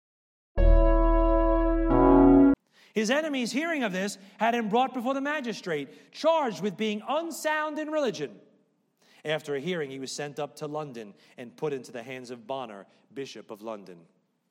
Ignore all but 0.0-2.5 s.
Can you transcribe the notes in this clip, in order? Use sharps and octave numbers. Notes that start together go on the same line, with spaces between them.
D#1 E4 C#5
B2 C#4